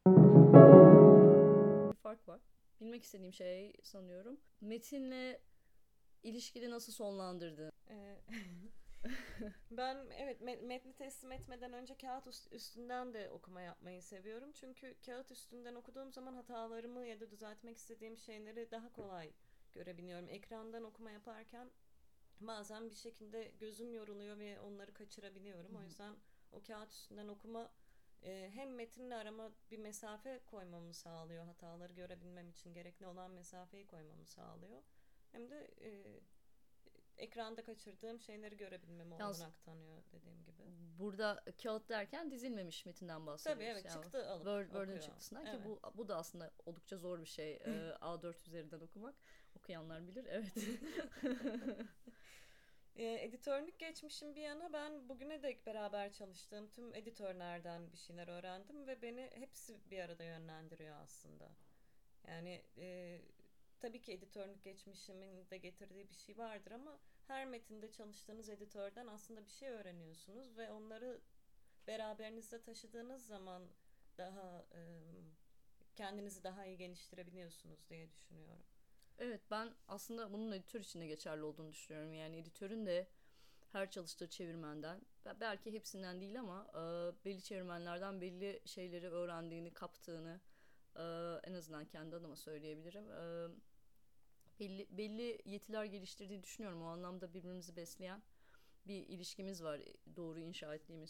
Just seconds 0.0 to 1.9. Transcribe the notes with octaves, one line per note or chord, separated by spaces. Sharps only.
F#3
C#3 E3 G#3
C#3 E3
C#3 E3 C#4 G#4 C#5 E5
D#3 F#3
G#3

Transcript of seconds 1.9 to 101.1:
bir fark var. Bilmek istediğim şey sanıyorum. Metinle ilişkili nasıl sonlandırdın? Ee, ben evet metni teslim etmeden önce kağıt üstünden de okuma yapmayı seviyorum. Çünkü kağıt üstünden okuduğum zaman hatalarımı ya da düzeltmek istediğim şeyleri daha kolay görebiliyorum. Ekrandan okuma yaparken bazen bir şekilde gözüm yoruluyor ve onları kaçırabiliyorum. O yüzden o kağıt üstünden okuma e, hem metinle arama bir mesafe koymamı sağlıyor. Hataları görebilmem için gerekli olan mesafeyi koymamı sağlıyor. Hem de e, ekranda kaçırdığım şeyleri görebilmemi Yalnız, olanak dediğim gibi. Burada kağıt derken dizilmemiş metinden bahsediyoruz. Tabii evet yani. çıktı alıp Word, Word'un çıktısından evet. ki bu, bu da aslında oldukça zor bir şey A4 üzerinden okumak. Okuyanlar bilir evet. e, editörlük geçmişim bir yana ben bugüne dek beraber çalıştığım tüm editörlerden bir şeyler öğrendim ve beni hepsi bir arada yönlendiriyor aslında. Yani e, tabii ki editörlük geçmişimin de getirdiği bir şey vardır ama her metinde çalıştığınız editörden aslında bir şey öğreniyorsunuz ve onları beraberinizde taşıdığınız zaman daha e, kendinizi daha iyi geliştirebiliyorsunuz diye düşünüyorum. Evet ben aslında bunun editör için de geçerli olduğunu düşünüyorum. Yani editörün de her çalıştığı çevirmenden belki hepsinden değil ama e, belli çevirmenlerden belli şeyleri öğrendiğini, kaptığını e, en azından kendi adıma söyleyebilirim. E, belli, belli yetiler geliştirdiği düşünüyorum. O anlamda birbirimizi besleyen bir ilişkimiz var doğru inşa ettiğimiz